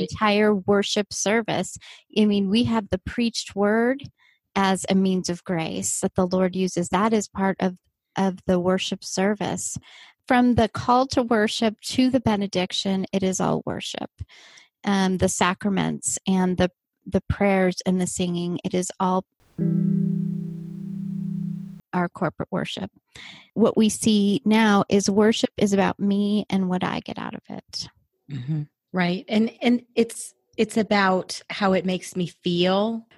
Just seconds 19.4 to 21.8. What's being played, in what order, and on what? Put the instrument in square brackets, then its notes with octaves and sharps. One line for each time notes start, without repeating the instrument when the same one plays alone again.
[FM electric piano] E3 G3